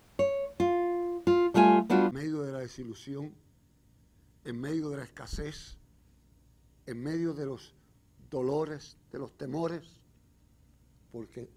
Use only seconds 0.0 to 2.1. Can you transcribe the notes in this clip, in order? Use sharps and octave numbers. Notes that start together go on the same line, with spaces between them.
C#5
F4
F4
G3 A3 F4 F5 G#5
G3 B3 D4 F4 F#4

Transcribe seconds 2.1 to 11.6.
medio de la desilusión, en medio de la escasez, en medio de los dolores, de los temores, porque